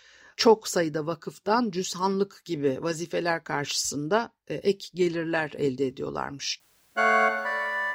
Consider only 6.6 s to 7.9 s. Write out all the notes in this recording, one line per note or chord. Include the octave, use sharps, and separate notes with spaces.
A3 C#5 F5 F#5 F#6
D5 B5